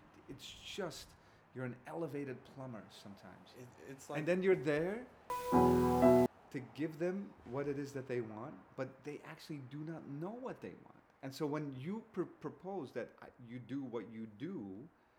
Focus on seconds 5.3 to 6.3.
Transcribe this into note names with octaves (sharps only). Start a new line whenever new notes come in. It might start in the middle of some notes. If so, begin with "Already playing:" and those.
Already playing: B4
E2 B2 F#3
B2 F#3 E5